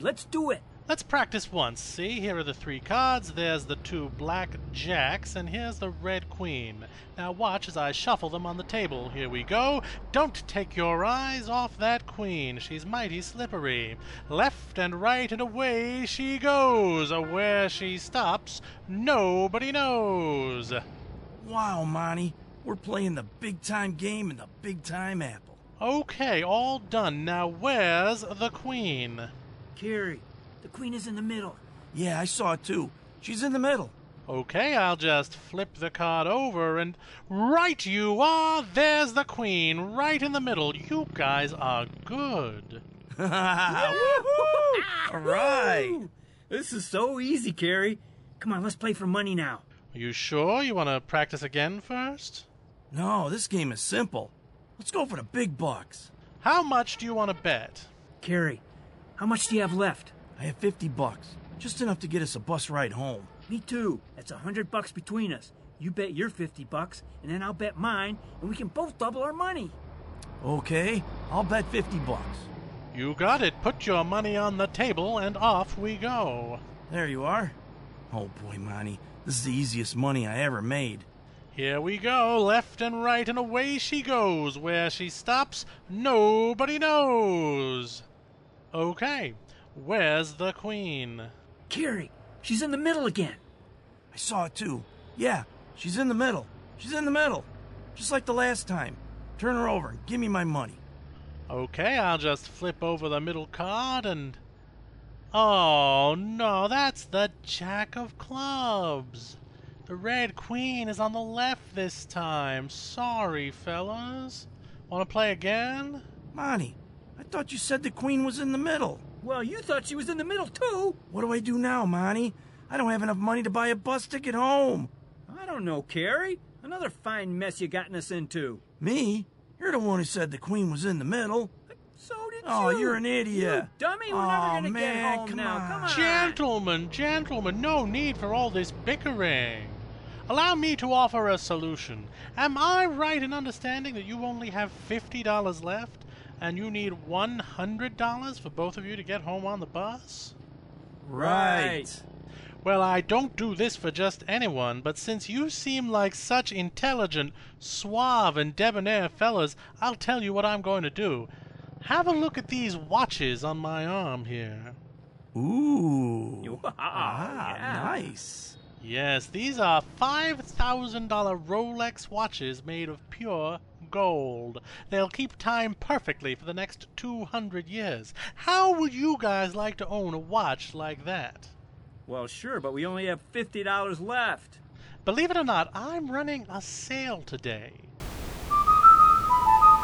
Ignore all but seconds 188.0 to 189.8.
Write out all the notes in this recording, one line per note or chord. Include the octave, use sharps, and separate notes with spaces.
D6
D#6
E6
D#6
B5
A5
D#6